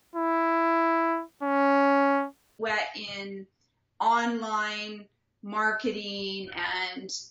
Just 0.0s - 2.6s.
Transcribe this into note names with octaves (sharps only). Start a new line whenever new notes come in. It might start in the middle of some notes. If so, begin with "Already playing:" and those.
E4
C#4